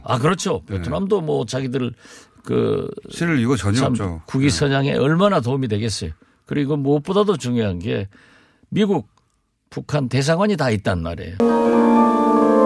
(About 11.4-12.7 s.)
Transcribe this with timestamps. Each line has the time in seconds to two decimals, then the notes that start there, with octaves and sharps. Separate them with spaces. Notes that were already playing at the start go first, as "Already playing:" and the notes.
Already playing: A#3 C#4 G#4 G#5
11.49 D#4 D#5
11.65 A#2 C#5
11.72 D4 D5
11.95 A3 D4 D5
12.27 A3
12.36 C#5
12.42 C4 C5